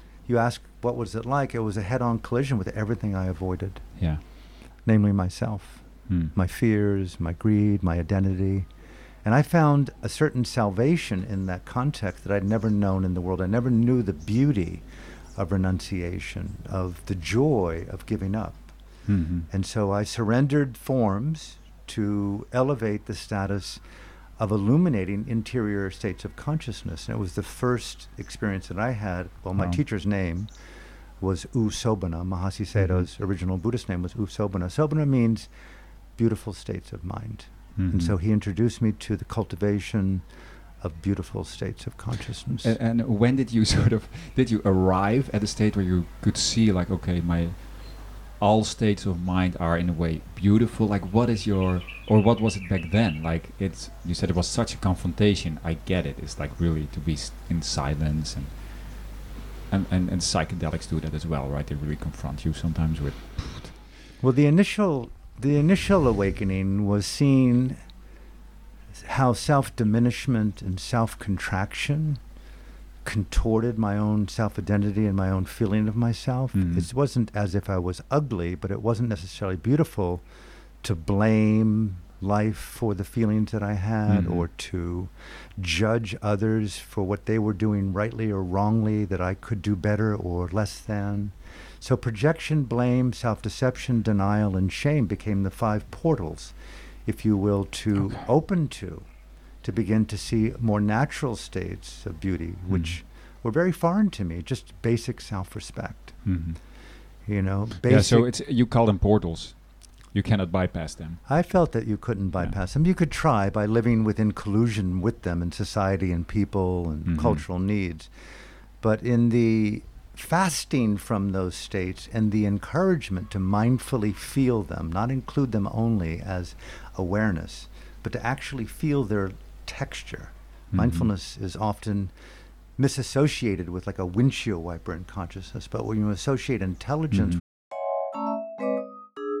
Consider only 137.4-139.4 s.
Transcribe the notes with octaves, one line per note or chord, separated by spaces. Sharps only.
C#5 D#5 E5 F#5 G#5 C6
A3 C#4 D5 A5 A#5 E6
E5
G#3 C4 B4 C#5 D#5 D6
D#6
D4 G#4 D#6 E6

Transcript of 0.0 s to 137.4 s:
you ask what was it like? It was a head-on collision with everything I avoided, Yeah. namely myself Hmm. my fears, my greed, my identity. And I found a certain salvation in that context that I'd never known in the world. I never knew the beauty of renunciation, of the joy of giving up. Mhm. And so I surrendered forms to elevate the status of illuminating interior states of consciousness. And it was the first experience that I had. Well, my Wow. teacher's name was U Sobana. Mahasi Sayadaw's original Buddhist name was U Sobana. Sobana means beautiful states of mind. And Mhm. so he introduced me to the cultivation of beautiful states of consciousness. A- And when did you sort of did you arrive at a state where you could see like okay my all states of mind are in a way beautiful. Like what is your or what was it back then? Like it's you said it was such a confrontation. I get it. It's like really to be in silence and and, and and psychedelics do that as well right? They really confront you sometimes with Well, the initial the initial awakening was seeing how self diminishment and self contraction contorted my own self identity and my own feeling of myself. Mhm. It wasn't as if I was ugly, but it wasn't necessarily beautiful to blame life for the feelings that I had Mhm. or to judge others for what they were doing rightly or wrongly that I could do better or less than. So projection, blame, self-deception, denial, and shame became the five portals, if you will, to Okay. open to, to begin to see more natural states of beauty, which were very foreign to me. Just basic self-respect, you know. Basic, yeah so it's you call them portals you cannot bypass them I felt that you couldn't bypass them. You could try by living within collusion with them in society and people and Mhm. cultural needs. But in the fasting from those states and the encouragement to mindfully feel them, not include them only as awareness, but to actually feel their texture. Mhm. Mindfulness is often misassociated with like a windshield wiper in consciousness, but when you associate intelligence Mhm.